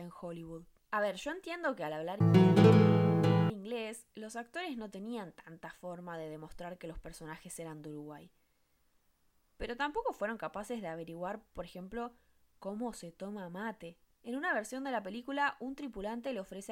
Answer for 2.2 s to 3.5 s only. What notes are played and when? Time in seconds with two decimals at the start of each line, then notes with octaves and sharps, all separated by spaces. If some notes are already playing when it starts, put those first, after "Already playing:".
Already playing: A2 E3
2.34 F#3
2.56 A2 E3 G#3
2.64 A3
2.72 G#3
3.23 A2 E3